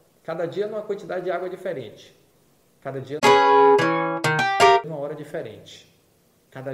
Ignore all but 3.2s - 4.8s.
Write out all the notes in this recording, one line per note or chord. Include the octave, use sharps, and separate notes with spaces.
C#4 G#4 A#4 B4
E3 C#4
D#3
G4
G4 A#4 F5